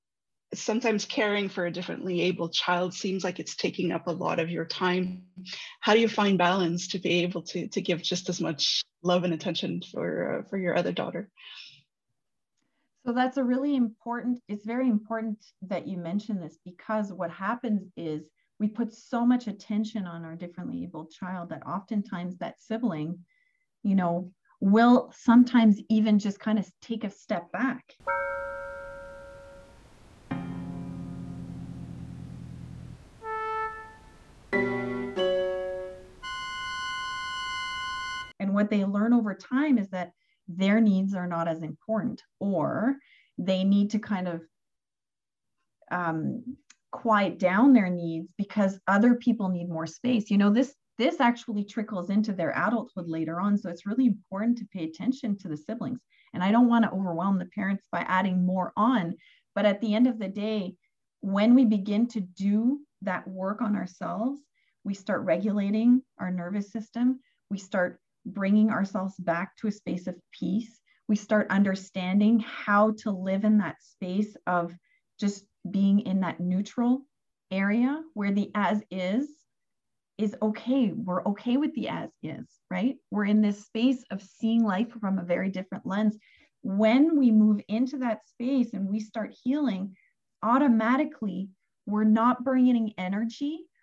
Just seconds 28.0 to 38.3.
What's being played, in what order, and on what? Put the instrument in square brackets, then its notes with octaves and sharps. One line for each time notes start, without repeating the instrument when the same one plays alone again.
[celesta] C#5 A#5 E6 F6 G6 C#7
[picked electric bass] E1 C#3 F3 C4
[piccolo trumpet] A4
[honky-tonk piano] B2 G3 B6
F#3 C#5 F#7
[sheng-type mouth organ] C6 F#6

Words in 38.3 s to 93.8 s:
And what they learn over time is that their needs are not as important or they need to kind of um, quiet down their needs because other people need more space. You know this this actually trickles into their adulthood later on. So it's really important to pay attention to the siblings. And i don't want to overwhelm the parents by adding more on but at the end of the day when we begin to do that work on ourselves we start regulating our nervous system. We start bringing ourselves back to a space of peace. We start understanding how to live in that space of just being in that neutral area where the as is is okay. We're okay with the as is, right? We're in this space of seeing life from a very different lens. When we move into that space and we start healing, automatically we're not bringing energy